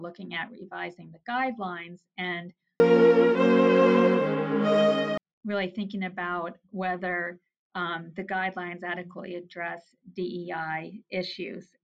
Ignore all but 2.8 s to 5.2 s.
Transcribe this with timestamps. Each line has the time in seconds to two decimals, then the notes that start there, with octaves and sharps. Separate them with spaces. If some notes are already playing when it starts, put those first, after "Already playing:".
Already playing: F3 A#3 C#4 A#4
3.38 F#3 A#3 C#4 C5
4.23 D#3 G#3 C#4
4.65 D#5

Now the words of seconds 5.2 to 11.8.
really thinking about whether um, the guidelines adequately address DEI issues.